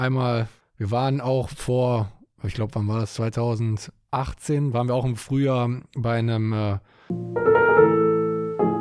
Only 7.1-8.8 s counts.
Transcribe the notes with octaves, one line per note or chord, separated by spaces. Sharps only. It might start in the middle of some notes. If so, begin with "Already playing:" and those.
Already playing: A#2 F3
A#4
A4
A#4
G#4
A2 E3 A4
A2 F3 G#4